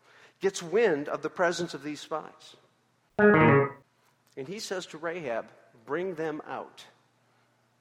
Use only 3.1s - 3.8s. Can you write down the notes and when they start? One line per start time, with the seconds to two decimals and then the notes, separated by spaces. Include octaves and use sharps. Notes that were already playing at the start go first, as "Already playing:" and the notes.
3.19 G#3
3.34 D#3
3.41 A#2
3.48 C#3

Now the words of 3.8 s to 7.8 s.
And he says to Rahab, Bring them out.